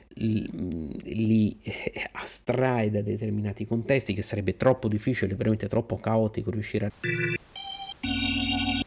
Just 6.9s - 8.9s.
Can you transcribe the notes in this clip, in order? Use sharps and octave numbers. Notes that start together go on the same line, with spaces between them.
A#2 D3 E3 F4
G5
G#1 F#2 A#3 C4 C#4 F#5